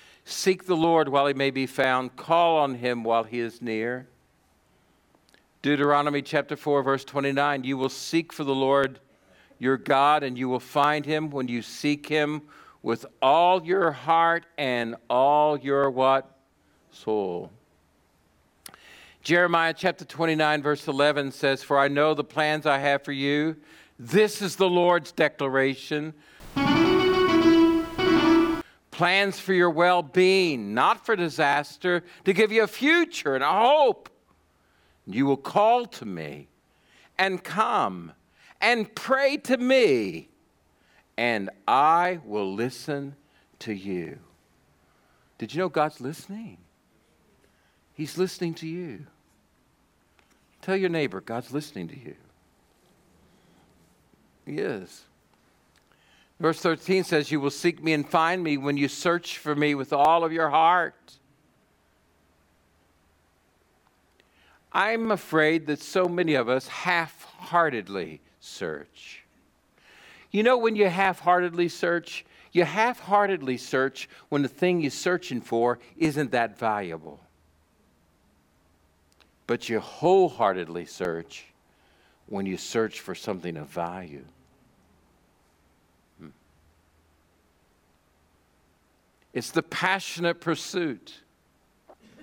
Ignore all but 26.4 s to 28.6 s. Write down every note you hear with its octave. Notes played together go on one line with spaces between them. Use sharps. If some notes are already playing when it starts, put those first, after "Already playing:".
C#4
D4
E4
F#4
F#4
F#4
E4
E4
F#4
E4
D4
E4